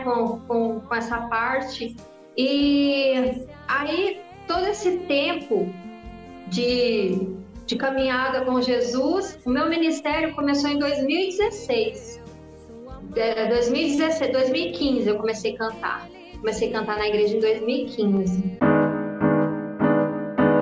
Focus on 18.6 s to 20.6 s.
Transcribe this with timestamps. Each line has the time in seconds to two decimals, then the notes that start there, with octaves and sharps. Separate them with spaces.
18.61 D#3 G#3 B3 D4
19.21 D#3 G#3 B3 D4
19.79 D#3 G#3 B3 D4
20.38 D#3 G#3 B3 D4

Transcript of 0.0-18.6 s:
Com, com, com essa parte. E aí, todo esse tempo de, de caminhada com Jesus. O meu ministério começou em 2016. 2016, 2015 eu comecei a cantar. Comecei a cantar na igreja em 2015.